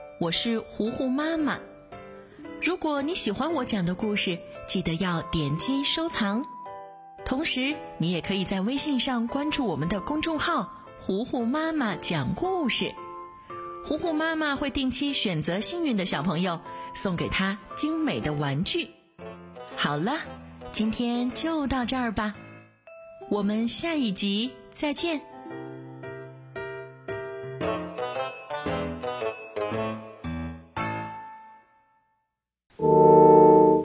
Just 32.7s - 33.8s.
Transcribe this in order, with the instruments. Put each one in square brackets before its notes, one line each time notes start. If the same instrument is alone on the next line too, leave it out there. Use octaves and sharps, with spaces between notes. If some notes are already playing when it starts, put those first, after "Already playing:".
[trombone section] D#2 D#3 F#3 A4